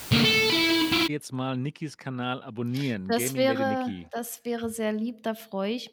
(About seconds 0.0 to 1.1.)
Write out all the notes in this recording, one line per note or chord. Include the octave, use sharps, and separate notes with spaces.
D3 A#3
A4
E4 B5
E4 F4